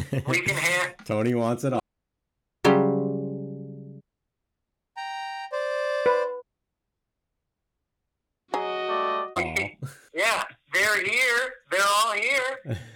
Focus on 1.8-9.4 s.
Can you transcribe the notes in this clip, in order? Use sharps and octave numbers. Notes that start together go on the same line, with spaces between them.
C#3 F#3 G3 C5
G5 A#5
C5 D5
B4
F#3 F#4 G#4 D#5
G3 A3 D5